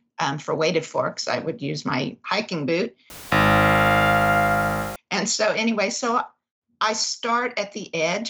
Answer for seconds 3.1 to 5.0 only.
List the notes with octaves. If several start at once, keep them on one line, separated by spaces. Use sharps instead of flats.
G#1 F5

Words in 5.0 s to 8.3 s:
And so, anyway, so I start at the edge.